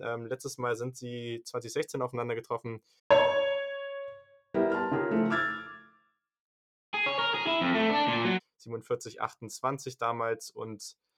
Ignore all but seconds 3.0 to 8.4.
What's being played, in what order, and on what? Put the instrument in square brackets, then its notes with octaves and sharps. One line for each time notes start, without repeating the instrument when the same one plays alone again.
[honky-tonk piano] C#5
[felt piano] G3 B3 E4 A#4
A5 C6 F6
C#3 F4 G4 G#4 A#4
F3 A3
D6 E6 F6 G#6 A6
[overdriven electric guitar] G#4
C#5
A#4
G#4
E4
F2
A3
D4
A#2
F#3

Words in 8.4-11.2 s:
47, 28 damals und